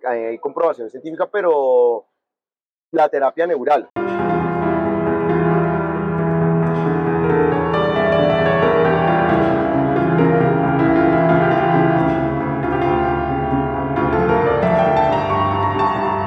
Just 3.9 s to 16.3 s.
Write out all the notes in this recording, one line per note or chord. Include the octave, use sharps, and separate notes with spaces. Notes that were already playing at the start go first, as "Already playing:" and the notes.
G3 F4
E2
F4
E2
G3 E4
E2
E2
E3 F4
G3
G3
E3
E3
E2
E2
D3
E2
A#4
D3 A4
E2 C#5
G3 D5
E2 E5
D5
D3
E5
E2
C#5
E2 A#4
E2 G4
G3 F4
C#2 E4
C#3
C#3
E3 F4
C#3 A#4
C#3 G4
C#2
E4
C#2
F4
E3
E4
C#2 F4
G4
E3 F4
C#3 E4
D2
C#3
D2
D2 F4
G4
D2 F4
D2
C#3
C#3
D2
D2 F4
A4
F3
A#4
D2
D5
F3 E5
G5
D3
A5
G2 A#5
G2 C#6
G2
A#5
G2 A5
G2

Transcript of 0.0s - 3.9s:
hay comprobación científica, pero la terapia neural,